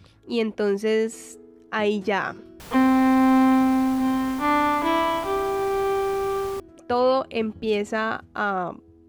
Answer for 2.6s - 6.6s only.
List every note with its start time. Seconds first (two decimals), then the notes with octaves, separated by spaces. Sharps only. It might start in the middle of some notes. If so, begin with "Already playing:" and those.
2.71 C4
3.99 C4
4.41 D4
4.84 E4
5.26 G4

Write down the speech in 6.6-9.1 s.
todo empieza a,